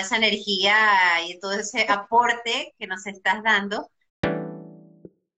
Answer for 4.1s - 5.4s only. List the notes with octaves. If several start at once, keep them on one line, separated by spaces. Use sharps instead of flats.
E3 G3 A3 B3 C#4 D4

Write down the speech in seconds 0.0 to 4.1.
esa energía y de todo ese aporte que nos estás dando